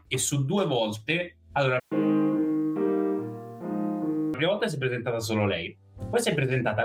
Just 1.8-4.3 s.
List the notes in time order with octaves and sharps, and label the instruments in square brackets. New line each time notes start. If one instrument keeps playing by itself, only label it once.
[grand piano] D#3 G#3 C4
D#3
G3 A#3 D#4
A#2
F3 G#3 D#4
D#3